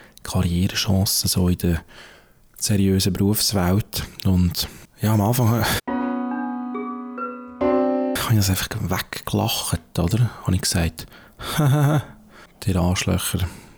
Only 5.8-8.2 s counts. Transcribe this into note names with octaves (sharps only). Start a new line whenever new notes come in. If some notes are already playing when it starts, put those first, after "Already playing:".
B3 C#4 F4
D4
G#4
B4
C4 D4 F#4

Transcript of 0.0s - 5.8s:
Karrierechancen so in der seriösen Berufswelt. Und ja, am Anfang habe